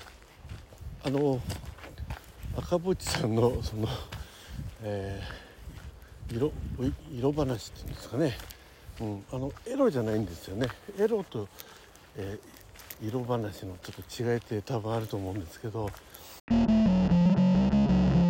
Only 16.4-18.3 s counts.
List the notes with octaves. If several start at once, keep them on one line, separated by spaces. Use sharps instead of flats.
E1 A#3
E1 A3
E1 F#3
D2
F3
D2
G3
C#3 F#3
C#2 G3
C#3 G#3
C#2 F#3
C#3
F3